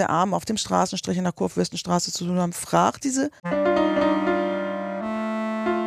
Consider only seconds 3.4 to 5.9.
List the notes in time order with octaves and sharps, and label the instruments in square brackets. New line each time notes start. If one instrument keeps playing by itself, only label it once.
[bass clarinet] F3
[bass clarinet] G3 [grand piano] D4
[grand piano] F4
D#4
D4
D#4
F4
[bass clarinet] A3
[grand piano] F4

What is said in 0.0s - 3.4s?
der Armen auf dem Straßenstrich in der Kurfürstenstraße zu tun haben. Frag diese